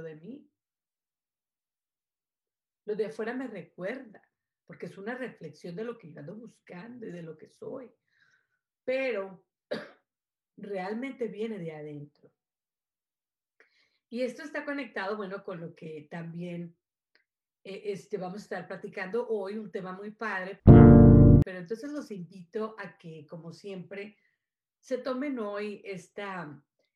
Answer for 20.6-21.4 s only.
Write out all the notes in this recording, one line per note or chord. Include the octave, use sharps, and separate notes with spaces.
F#1 A#2 D3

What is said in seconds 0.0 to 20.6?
de mí. Lo de afuera me recuerda, porque es una reflexión de lo que yo ando buscando y de lo que soy. Pero realmente viene de adentro. Y esto está conectado, bueno, con lo que también eh, este, vamos a estar platicando hoy, un tema muy padre,